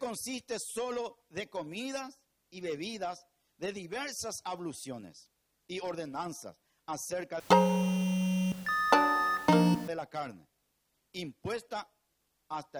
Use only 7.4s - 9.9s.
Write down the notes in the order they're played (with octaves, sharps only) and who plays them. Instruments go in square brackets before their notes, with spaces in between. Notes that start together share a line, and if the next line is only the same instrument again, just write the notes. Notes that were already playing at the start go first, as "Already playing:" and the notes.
[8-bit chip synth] F#3 [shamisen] G#4 C5 A#5
[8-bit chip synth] D#6 A6
[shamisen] F#3 D4
[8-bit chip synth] F3 D4 [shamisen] A#3 D#4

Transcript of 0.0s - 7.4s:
consiste solo de comidas y bebidas de diversas abluciones y ordenanzas acerca